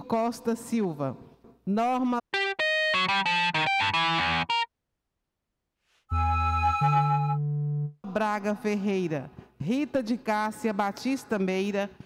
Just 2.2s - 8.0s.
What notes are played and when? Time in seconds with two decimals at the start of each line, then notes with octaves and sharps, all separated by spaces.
2.34 G4
2.60 D#5
2.94 F#3
3.09 G3
3.26 F3
3.54 D#3
3.67 G5
3.79 G2
3.94 E3
4.19 E2
4.50 A#4
6.11 E2 G#5 E6
6.81 D3